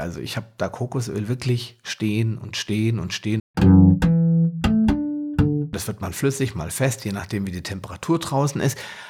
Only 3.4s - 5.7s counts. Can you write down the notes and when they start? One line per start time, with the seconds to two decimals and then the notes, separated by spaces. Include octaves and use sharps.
3.57 F#2 E3
4.02 E3
4.64 A3
4.88 D4
5.39 D3